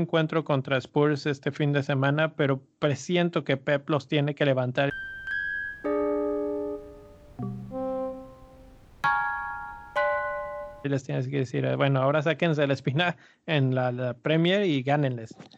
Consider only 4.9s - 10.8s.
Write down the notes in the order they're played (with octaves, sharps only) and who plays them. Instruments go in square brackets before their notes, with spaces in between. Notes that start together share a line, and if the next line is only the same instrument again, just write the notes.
[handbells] G6
G6 G#6
D4 G#4 D5
[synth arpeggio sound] B2 G3
[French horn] C4
[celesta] G#5 A#5 C#6 F6 G#6
D5 G#5 C6 F#6 B6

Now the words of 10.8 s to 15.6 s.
y les tiene que decir, bueno, ahora sáquense la espina en la, Premier y gánenles.